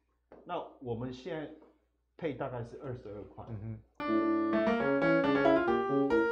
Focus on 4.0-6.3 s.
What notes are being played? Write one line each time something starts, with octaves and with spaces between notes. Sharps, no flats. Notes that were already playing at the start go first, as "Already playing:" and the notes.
Already playing: D4
A2
A2
A3
A#3
C#3 C#4
E3 C#4
C#3 D4
C#4
E4
F4
A#2 G4
C#3
A2 A#4